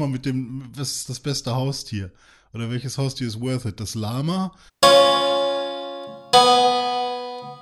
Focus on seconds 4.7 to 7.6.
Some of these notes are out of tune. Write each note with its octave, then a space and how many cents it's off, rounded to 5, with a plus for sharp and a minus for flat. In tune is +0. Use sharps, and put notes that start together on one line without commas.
C#4 +0 F4 +0 C#5 +0
B3 +0 G#5 +0